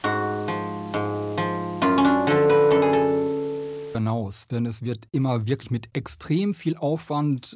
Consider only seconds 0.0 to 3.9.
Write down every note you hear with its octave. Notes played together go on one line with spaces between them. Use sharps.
G#2 F#4
F3
G#2
F3
F#2 F4
C#4
D4
D3 F3 A4
B4
F#2 A4
G#4
A4